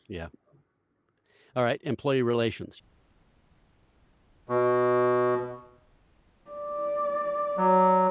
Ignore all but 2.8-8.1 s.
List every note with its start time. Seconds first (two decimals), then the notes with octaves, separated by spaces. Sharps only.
4.49 B2
6.51 D5
7.58 F#3